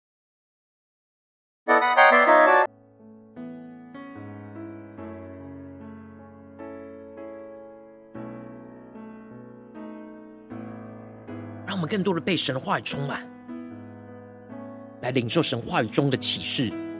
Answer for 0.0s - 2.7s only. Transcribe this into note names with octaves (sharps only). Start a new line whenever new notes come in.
B3 E4 A4 D5 D#5 F#5
F#5 B5 D#6
C#5 D#5 F#5 G5 A#5 C6
B3 D5 E5 C6
D#4 F4 C#5 D#5 E5
F#4 C#5 D5 A5